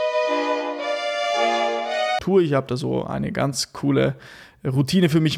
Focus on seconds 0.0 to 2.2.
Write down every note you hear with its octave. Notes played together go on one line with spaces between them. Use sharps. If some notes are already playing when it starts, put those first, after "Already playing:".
Already playing: B4 D#5
D4 F4 G#4
D5 F5
A#3 F4 G#4
D#5 F#5